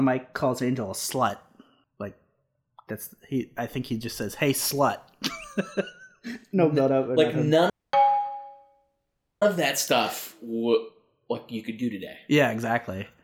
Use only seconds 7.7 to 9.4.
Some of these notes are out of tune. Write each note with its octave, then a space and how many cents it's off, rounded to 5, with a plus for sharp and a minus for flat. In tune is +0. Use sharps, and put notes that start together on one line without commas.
C#5 +10 G#5 -25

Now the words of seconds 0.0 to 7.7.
mic, calls Angel a slut. Like that's he. I think he just says, "Hey, slut." no build up. Like nothing. none